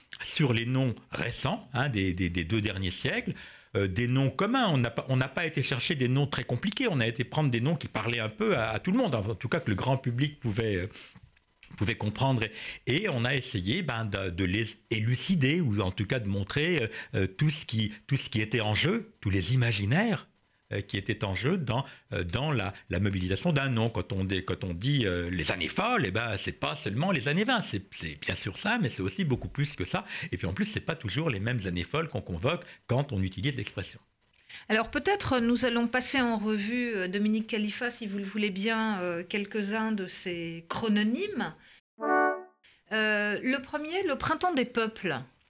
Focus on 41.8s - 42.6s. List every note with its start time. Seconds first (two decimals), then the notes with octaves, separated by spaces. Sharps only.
42.01 A3 D4 F#4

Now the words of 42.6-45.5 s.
le premier, le printemps des peuples.